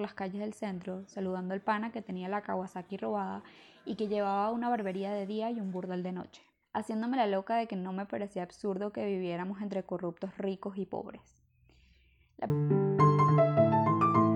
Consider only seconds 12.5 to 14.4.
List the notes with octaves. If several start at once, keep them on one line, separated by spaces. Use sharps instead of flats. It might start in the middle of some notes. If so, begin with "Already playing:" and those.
Already playing: D3
G3
D3 C6
C6
D3
E5
A2 E5
A5
E3 C6
D6
A2 C6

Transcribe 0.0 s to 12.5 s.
las calles del centro, saludando al pana que tenía la Kawasaki robada y que llevaba una barbería de día y un burdel de noche, haciéndome la loca de que no me parecía absurdo que viviéramos entre corruptos ricos y pobres. La